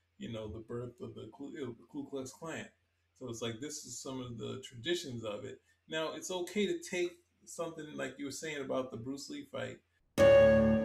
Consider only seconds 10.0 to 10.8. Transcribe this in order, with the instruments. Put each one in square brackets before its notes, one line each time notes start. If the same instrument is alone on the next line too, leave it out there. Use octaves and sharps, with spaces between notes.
[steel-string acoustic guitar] D2 A2 [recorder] C#5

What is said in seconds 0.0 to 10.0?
you know the birth of the Ku, the Ku Klux Klan. So it's like this is some of the traditions of it. Now it's okay to take something like you were saying about the Bruce Lee fight,